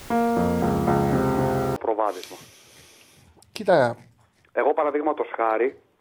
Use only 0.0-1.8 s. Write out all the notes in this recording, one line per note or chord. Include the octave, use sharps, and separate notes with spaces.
A#3
F2
C#2
C#2
C3
C3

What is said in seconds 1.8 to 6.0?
προβάδισμα; Κοίτα. Εγώ παραδείγματος χάρη